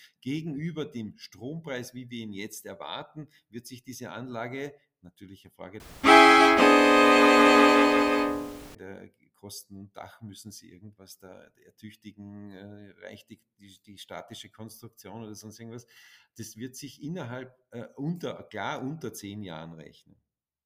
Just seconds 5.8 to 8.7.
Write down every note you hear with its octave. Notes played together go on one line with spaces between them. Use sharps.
C#4 E4 G#4 E5 G5 G#5
B3 D4 G#4 C5 D#5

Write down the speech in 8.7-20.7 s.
der Kosten und Dach müssen sie irgendwas da ertüchtigen, äh, reicht die, die, die, statische Konstruktion oder sonst irgendwas. Das wird sich innerhalb äh, unter, klar unter zehn Jahren rechnen.